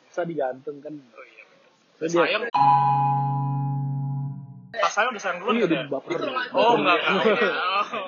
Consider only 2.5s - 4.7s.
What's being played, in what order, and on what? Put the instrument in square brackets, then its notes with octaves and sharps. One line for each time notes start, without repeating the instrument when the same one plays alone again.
[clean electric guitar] B1 C#3 G#5 B5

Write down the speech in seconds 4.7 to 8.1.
pas sayang udah sayang duluan iya udah ya? baper. Oh enggak. Oh,